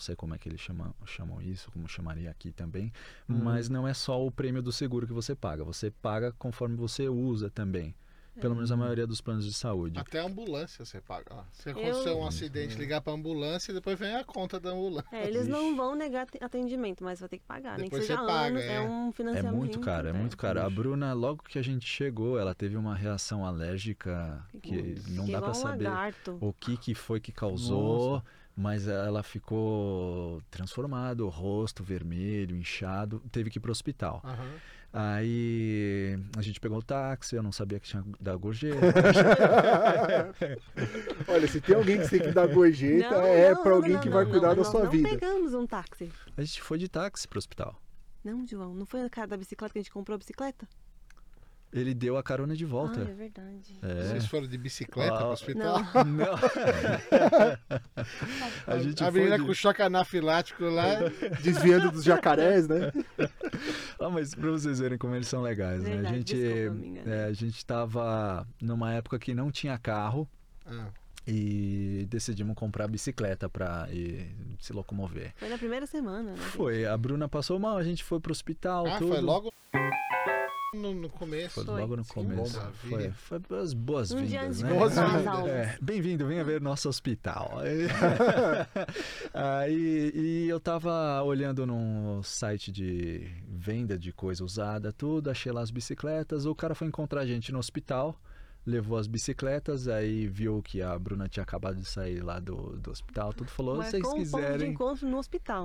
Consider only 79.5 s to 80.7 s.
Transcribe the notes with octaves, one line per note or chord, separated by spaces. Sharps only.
C#3 G4 C5
G5 G#5
C5 F#5 G#5 A5 B5
G4 C5 C#5 E5 A5
C#6